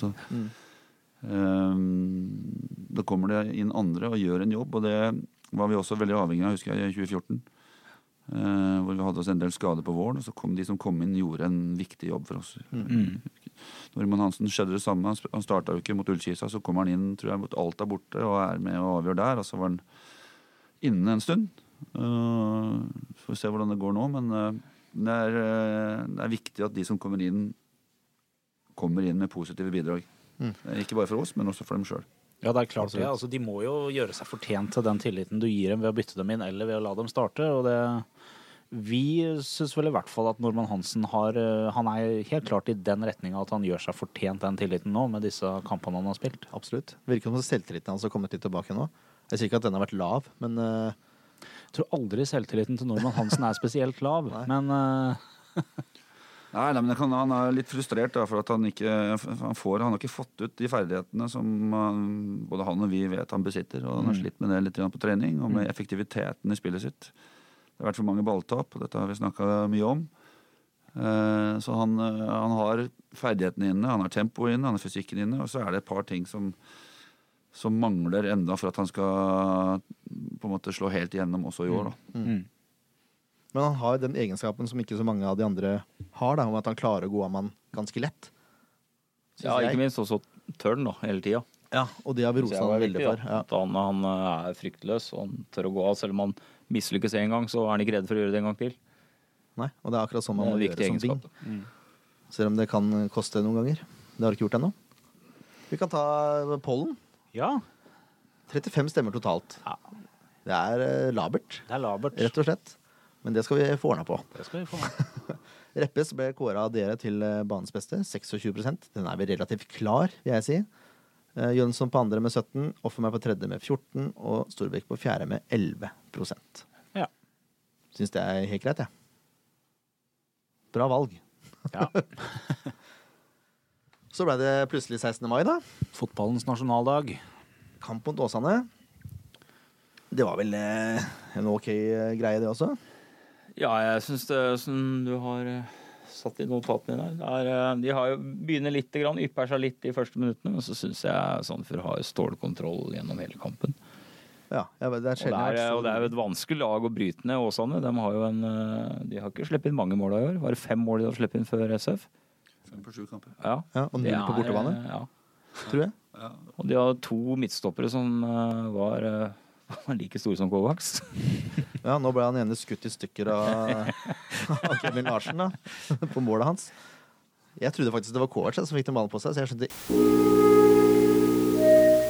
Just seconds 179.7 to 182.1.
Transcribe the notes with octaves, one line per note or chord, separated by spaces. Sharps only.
B1 G#4
D#5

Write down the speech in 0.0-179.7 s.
Så Mm. Um, da kommer det inn andre og gjør en jobb, og det var vi også veldig avhengig av, husker jeg, i 2014. Uh, hvor vi hadde oss en del skader på våren, og så kom de som kom inn, gjorde en viktig jobb for oss. Mm. Norman Hansen skjedde det samme. Han starta jo ikke mot Ullkisa, så kommer han inn tror jeg, mot Alta borte og er med og avgjør der. Og så var han inne en stund. Uh, får vi se hvordan det går nå, men uh, det, er, uh, det er viktig at de som kommer inn, kommer inn med positive bidrag. Mm. Eh, Ikke bare for oss, men også for dem sjøl. Ja, det er klart det. Altså, de må jo gjøre seg fortjent til den tilliten du gir dem ved å bytte dem inn, eller ved å la dem starte. Og det Vi syns vel i hvert fall at Normann Hansen har eh, Han er helt klart i den retninga at han gjør seg fortjent den tilliten nå, med disse kampene han har spilt. Absolutt. Virker som selvtilliten hans har kommet litt tilbake nå. Jeg sier ikke at den har vært lav, men eh, Jeg tror aldri selvtilliten til Norman Hansen er spesielt lav, men eh, Nei, nei, men kan, Han er litt frustrert da, for at han ikke han får, han har ikke fått ut de ferdighetene som han, både han og vi vet han besitter. og Han har slitt med det litt på trening, og med effektiviteten i spillet sitt. Det har vært for mange balltap, og dette har vi snakka mye om. Eh, Så han, eh, han har ferdighetene inne, han har tempoet inne, han har fysikken inne, og så er det et par ting som, som mangler enda for at han skal på en måte slå helt igjennom også i år. da. mm. Men han har den egenskapen som ikke så mange av de andre har, da, om at han klarer å gå av mann ganske lett. Ja, jeg. ikke minst også tørn da, hele tida. Ja, og det har vi rosa han veldig for. Ja. Han, han eh, er fryktløs og han tør å gå av. Selv om han mislykkes én gang, så er han ikke redd for å gjøre det en gang til. Nei, og det er akkurat sånn man må gjøre som egenskap. Mm. Selv om det kan koste noen ganger. Det har du ikke gjort ennå. Vi kan ta pollen. Ja. 35 stemmer totalt. ja. Det er eh, labert, Det er labert. rett og slett. Men det skal vi få ordna på. Det skal vi få. Reppes ble kåra av dere til eh, banens beste, 26% Den er vi relativt klar, vil jeg si. Eh, Jønsson på andre med 17, Offermeg på tredje med 14 og Storbekk på fjerde med 11% Ja. Syns det er helt greit, jeg. Bra valg. ja. Så ble det plutselig 16. mai, da. Fotballens nasjonaldag. Kamp mot Åsane. Det var vel eh, en ok eh, greie, det også? Ja, jeg syns det som du har eh, satt i notatene dine der, det er, eh, De har jo begynner litt, grann, ypper seg litt de første minuttene, men så syns jeg Sandefjord har stålkontroll gjennom hele kampen. Ja, ja det er Og det er, og det er jo et vanskelig lag å bryte ned, Åsane. De har jo en De har ikke sluppet inn mange mål i år. Var det fem mål de har sluppet inn før SF? Fem på sju kamper. Ja. Ja, og null på bortebane, Ja. tror jeg. Ja. Og de har to midtstoppere som eh, var eh, var like store som Kovacs. Ja, nå ble han ene skutt i stykker av, av Kevin Larsen, da. På målet hans. Jeg trodde faktisk det var Kovac som fikk den ballen på seg, så jeg skjønte